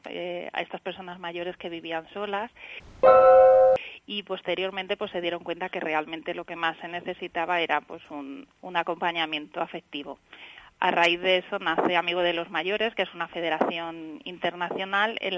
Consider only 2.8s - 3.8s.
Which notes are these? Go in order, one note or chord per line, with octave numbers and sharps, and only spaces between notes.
C5 D#5 F#5 E6